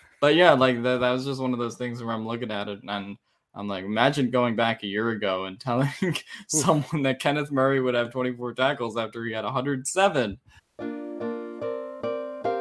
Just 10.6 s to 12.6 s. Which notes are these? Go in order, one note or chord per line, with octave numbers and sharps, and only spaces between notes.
A#3 D4 F4 D5
A#3 D4 F4 D5
C4 A#4 D5
C4 A#4 D5
C4 G4 A#4 F5